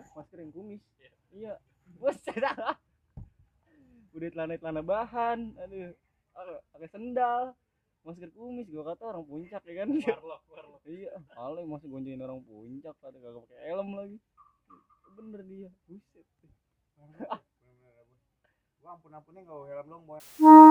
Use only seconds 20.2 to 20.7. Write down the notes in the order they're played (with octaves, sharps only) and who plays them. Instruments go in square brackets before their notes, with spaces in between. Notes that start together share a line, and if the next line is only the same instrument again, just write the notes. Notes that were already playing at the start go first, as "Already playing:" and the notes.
[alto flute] D#4